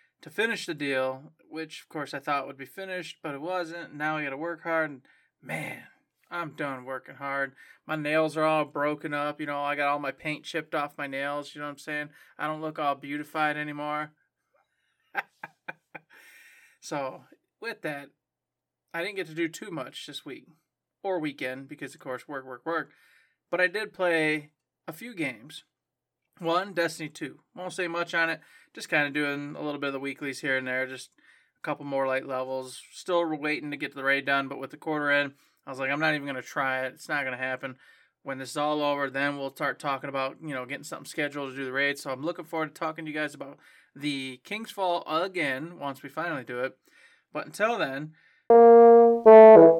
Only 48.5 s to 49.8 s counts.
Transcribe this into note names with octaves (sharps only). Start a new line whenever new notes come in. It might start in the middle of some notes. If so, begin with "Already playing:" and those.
Already playing: A#3
A3
E3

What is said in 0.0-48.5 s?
to finish the deal. Which, of course, I thought would be finished, but it wasn't. Now I got to work hard, and man, I'm done working hard. My nails are all broken up. You know, I got all my paint chipped off my nails. You know what I'm saying? I don't look all beautified anymore. so, with that, I didn't get to do too much this week or weekend because, of course, work, work, work. But I did play a few games. One, Destiny 2. Won't say much on it. Just kind of doing a little bit of the weeklies here and there. Just a couple more light levels. Still waiting to get the raid done, but with the quarter end, I was like, I'm not even going to try it. It's not going to happen. When this is all over, then we'll start talking about, you know, getting something scheduled to do the raid. So I'm looking forward to talking to you guys about the King's Fall again once we finally do it. But until then,